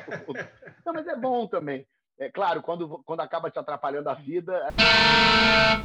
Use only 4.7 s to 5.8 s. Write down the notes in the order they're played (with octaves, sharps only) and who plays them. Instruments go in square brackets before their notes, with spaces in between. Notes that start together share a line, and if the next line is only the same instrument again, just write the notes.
[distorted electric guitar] A3 A#4